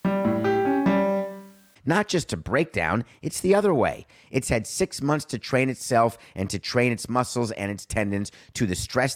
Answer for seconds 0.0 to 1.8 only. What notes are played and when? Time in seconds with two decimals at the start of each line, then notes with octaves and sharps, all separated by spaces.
0.05 G3
0.25 A2
0.44 G4
0.65 C#4
0.86 G3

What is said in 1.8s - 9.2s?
not just to break down, it's the other way. It's had six months to train itself and to train its muscles and its tendons to the stress